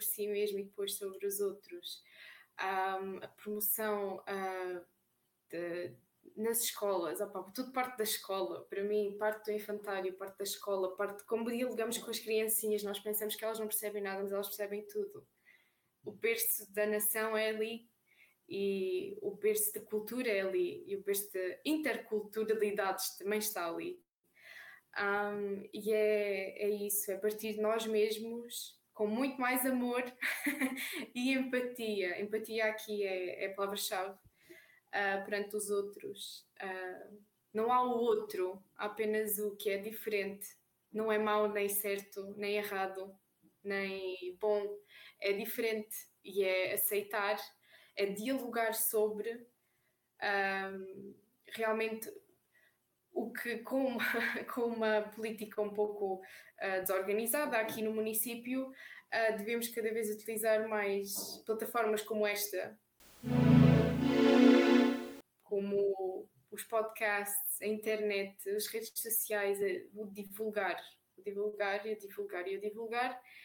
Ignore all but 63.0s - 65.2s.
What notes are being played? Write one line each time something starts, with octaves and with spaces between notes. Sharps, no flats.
E2 C#3 A3 B3
B3 C#4 F4 A4 B4